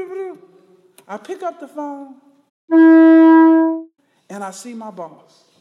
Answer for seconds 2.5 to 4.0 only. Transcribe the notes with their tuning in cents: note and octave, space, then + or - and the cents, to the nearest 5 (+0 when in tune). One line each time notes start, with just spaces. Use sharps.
E4 -30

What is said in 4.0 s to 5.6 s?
and I see my boss.